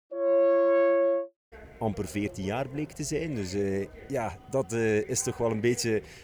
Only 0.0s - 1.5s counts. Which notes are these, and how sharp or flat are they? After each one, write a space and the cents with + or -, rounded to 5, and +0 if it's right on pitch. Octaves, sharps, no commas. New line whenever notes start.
F4 -40 C#5 -10